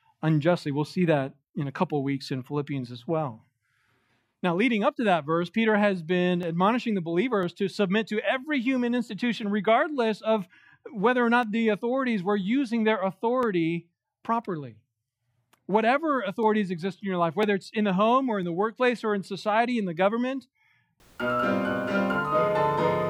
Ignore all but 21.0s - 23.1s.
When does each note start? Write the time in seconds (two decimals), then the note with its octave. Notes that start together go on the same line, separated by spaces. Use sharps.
21.20 B2 F6
21.30 E6
21.39 G3 C4 F4 F6
21.65 B2 F#6
21.87 G3 C4 F4 F6
22.10 D3 F6
22.25 D#6
22.32 F3 G#3 B3 D#4
22.55 D3 A5
22.77 F3 G#3 B3 D#4 A#5